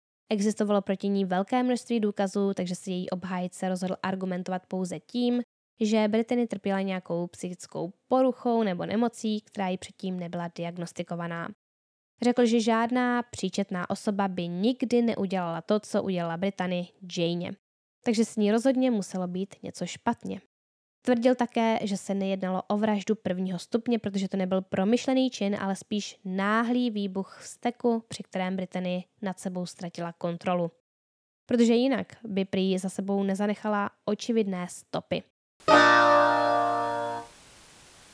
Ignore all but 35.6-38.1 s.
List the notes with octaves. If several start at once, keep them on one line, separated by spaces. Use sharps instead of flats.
A#2 D4 D#5